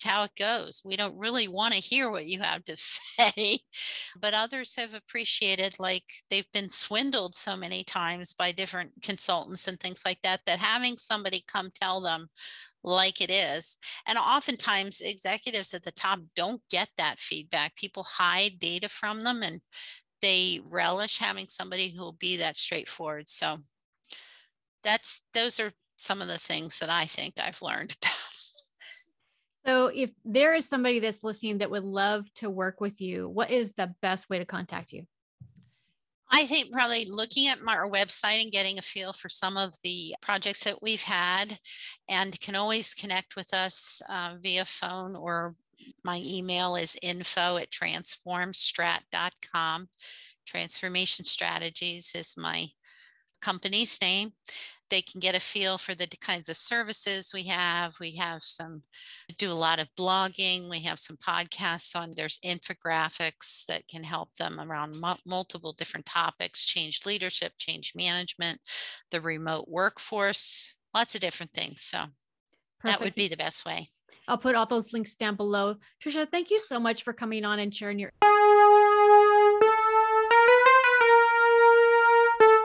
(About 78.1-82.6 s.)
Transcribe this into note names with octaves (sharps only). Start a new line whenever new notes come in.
G#4
A4
A#4
B4
C5
B4
A#4
A4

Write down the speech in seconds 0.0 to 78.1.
how it goes. We don't really want to hear what you have to say. But others have appreciated, like, they've been swindled so many times by different consultants and things like that, that having somebody come tell them, like it is. And oftentimes, executives at the top don't get that feedback. People hide data from them and they relish having somebody who will be that straightforward. So that's those are some of the things that I think I've learned about. So, if there is somebody that's listening that would love to work with you, what is the best way to contact you? I think probably looking at our website and getting a feel for some of the projects that we've had, and can always connect with us uh, via phone or my email is info at transformstrat.com. Transformation Strategies is my company's name they can get a feel for the kinds of services we have. We have some, do a lot of blogging. We have some podcasts on, there's infographics that can help them around multiple different topics change leadership, change management, the remote workforce, lots of different things. So Perfect. that would be the best way. I'll put all those links down below. Trisha, thank you so much for coming on and sharing your